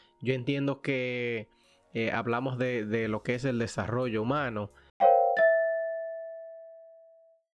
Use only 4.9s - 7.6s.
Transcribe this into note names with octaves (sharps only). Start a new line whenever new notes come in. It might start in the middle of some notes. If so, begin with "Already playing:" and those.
A#4 C5 C#5 F5 G5
E5 A6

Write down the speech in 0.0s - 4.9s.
Yo entiendo que eh, hablamos de, lo que es el desarrollo humano,